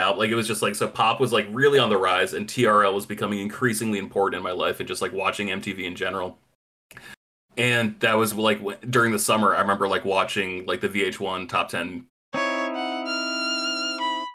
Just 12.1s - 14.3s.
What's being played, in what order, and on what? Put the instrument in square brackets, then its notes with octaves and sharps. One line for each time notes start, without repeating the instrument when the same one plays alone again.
[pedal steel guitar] C4 D#4 E4 [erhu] C#5
[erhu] F#5
F6
B5